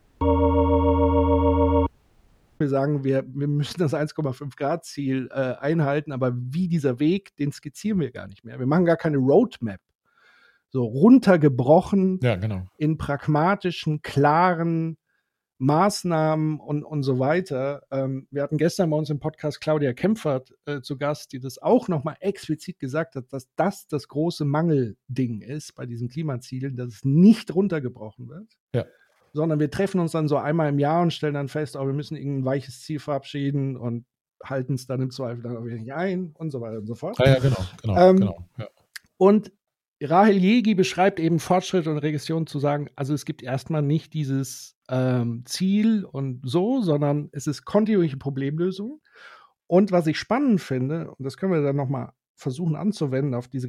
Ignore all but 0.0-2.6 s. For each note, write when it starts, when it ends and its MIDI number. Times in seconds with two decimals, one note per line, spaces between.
0.21 1.86 40
0.21 1.86 61
0.21 1.86 70
0.21 1.86 74
0.21 1.86 82
0.21 1.86 85